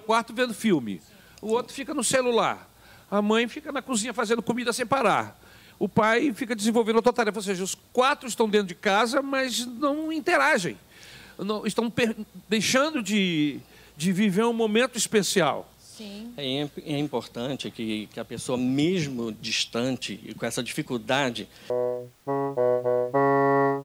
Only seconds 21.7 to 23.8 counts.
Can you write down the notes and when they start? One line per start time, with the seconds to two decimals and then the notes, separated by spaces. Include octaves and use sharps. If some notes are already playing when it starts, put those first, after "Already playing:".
Already playing: B2
22.28 C#3
22.57 B2
22.85 B2
23.14 C#3